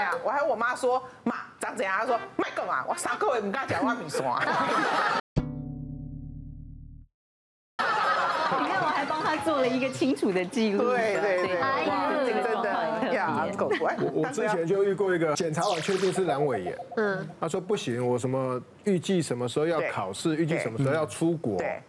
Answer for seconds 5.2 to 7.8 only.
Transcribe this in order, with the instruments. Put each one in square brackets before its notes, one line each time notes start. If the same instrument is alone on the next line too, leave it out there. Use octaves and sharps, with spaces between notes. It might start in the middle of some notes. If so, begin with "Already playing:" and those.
[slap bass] D#1 D3 B3 C#4